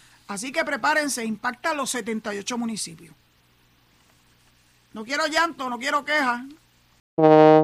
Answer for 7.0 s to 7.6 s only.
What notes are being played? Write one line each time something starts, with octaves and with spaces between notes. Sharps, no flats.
D#3